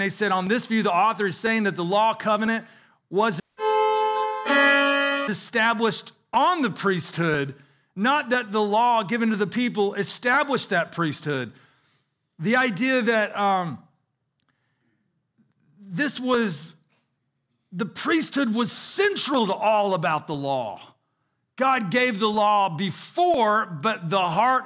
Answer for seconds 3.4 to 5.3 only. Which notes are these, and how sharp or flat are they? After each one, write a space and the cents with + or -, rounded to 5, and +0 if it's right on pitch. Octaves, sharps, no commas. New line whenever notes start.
A4 -30 C5 +0
C#4 +20 D#5 -35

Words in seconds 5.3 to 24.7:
established on the priesthood, not that the law given to the people established that priesthood. The idea that um, this was the priesthood was central to all about the law. God gave the law before, but the heart